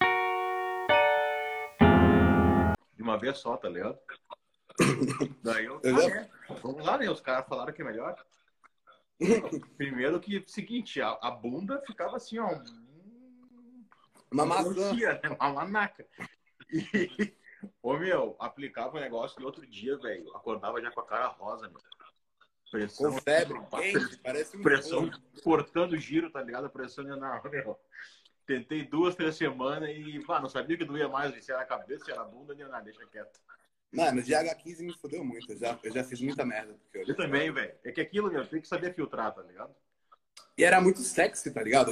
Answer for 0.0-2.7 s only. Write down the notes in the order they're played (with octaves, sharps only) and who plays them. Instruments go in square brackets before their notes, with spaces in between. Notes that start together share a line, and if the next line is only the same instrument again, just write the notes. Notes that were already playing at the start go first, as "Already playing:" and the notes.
[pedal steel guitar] F#4 A#4
[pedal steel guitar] A4 F#5 [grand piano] D5 A#5 D#7
[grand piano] F1 E2 G#2 [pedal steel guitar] G3 C4 F4